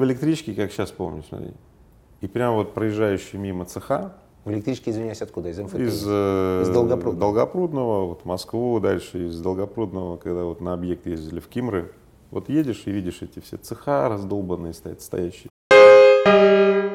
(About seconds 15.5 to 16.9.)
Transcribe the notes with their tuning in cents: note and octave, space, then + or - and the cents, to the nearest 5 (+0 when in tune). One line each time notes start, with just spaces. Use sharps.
G#4 -10 C5 +5
G3 +0 G#4 -45 D#5 +0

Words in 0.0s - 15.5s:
электричке, как сейчас помню, смотри. И прям вот проезжающий мимо цеха, В электричке, извиняюсь, откуда? Из МФТИ? из, э, Из Долгопрудного. Долгопрудного, вот Москву, дальше из Долгопрудного, когда вот на объект ездили в Кимры, вот едешь и видишь эти все цеха раздолбанные стоят, стоящие.